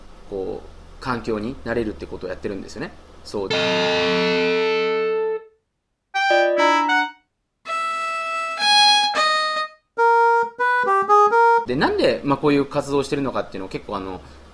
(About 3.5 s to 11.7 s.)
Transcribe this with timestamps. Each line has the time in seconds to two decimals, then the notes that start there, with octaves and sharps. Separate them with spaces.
3.51 A4 D#5
6.15 G5
6.30 F4 D5 D#5
6.58 D4 E4 A#5
6.89 F#5
7.67 E5
8.59 G#5
9.15 D#5
9.98 A#4
10.59 B4
10.86 G4
11.09 G#4
11.31 A#4